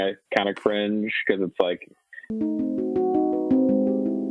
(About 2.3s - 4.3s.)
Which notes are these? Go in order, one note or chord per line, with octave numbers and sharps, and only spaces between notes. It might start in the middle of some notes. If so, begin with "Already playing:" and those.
Already playing: A3
D#4
C4
F#4
F#4
D#4
B4
C4
G#3
G4
E4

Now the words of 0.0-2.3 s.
I kind of cringe because it's like